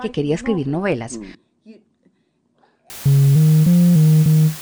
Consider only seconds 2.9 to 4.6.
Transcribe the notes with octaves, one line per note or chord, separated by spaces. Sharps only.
C#3
D#3
F3
D#3
D#3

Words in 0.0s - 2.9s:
que quería escribir novelas.